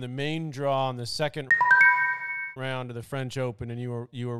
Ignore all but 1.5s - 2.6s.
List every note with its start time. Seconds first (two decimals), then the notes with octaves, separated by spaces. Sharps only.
1.51 A#6
1.61 B5
1.71 G6
1.81 C#7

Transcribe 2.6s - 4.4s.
round of the French Open, and you were you were